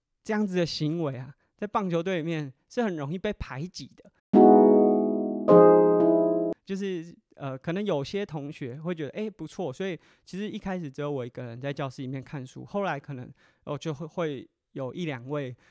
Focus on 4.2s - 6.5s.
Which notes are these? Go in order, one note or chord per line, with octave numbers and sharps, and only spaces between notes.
G#3 B3 D#4 E4 F#4 G#4
F3 D#4 G#4 C5 D#5
E4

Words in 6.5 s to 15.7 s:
就是呃，可能有些同学会觉得哎、不错，所以其实一开始只有我一个人在教室里面看书，后来可能哦就会会有一两位